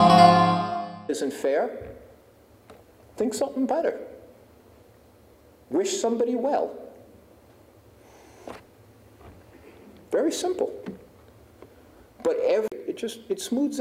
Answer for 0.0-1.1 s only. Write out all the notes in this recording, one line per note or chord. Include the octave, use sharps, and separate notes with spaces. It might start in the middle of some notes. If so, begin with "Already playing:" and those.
Already playing: G#2 F3 G#3 C4
F#4
F4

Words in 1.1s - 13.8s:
isn't fair, think something better. Wish somebody well. Very simple. But every, it just, it smooths